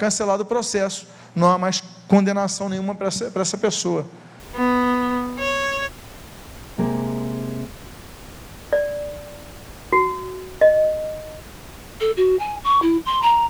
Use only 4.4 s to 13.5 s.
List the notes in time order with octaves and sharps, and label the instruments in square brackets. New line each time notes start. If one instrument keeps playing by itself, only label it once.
[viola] B3
C#5
[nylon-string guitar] C3 G#3 A#3
[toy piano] D5
F#4
D#5
[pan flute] A4
F#4
G#5
C#6
E4
C6
A#5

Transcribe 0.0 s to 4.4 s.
cancelado o processo, não há mais condenação nenhuma para essa, essa pessoa.